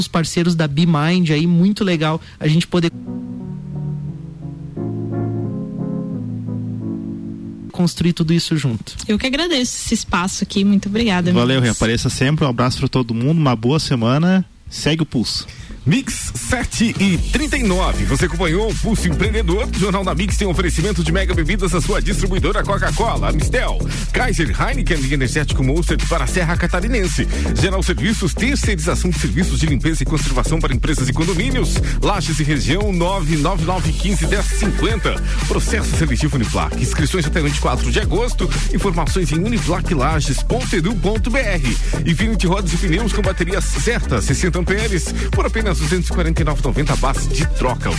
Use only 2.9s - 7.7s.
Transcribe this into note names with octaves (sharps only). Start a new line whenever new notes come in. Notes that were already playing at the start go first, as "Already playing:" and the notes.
Already playing: A#2 F#3 B3
A#2 F#3 B3
D2 D3 F#3
D2 D3 F#3
C#2 C#3 E3
C#2 C#3 E3
A2 E3 G#3 C#4 F4
A2 E3 G#3 C#4 F4
C#3 F3 G#3 C4
C#3 F3 G#3 C4
A2 E3 G3 B3
A2 E3 G3 B3
G#2 F3 A3 C#4 E4